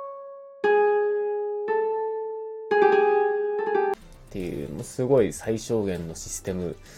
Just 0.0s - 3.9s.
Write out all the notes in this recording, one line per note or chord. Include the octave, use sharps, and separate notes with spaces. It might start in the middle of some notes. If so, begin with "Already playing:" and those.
Already playing: C#5
G#4
A4
G#4
G4
G#4
A4
G#4
G4